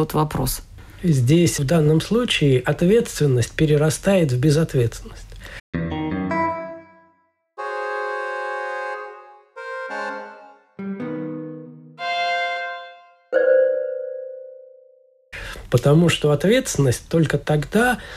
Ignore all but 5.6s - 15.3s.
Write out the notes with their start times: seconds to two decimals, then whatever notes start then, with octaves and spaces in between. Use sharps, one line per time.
5.75 E2
5.92 D#3
6.11 F#2
6.31 E4
7.58 F#4 G#4 C5 C#5
9.56 A#4 C5
9.90 G#3 C#4 C5 F#5 A5 F6
10.79 G3
11.00 D#3 B3
11.99 C5 F5
13.33 B4 C5 D5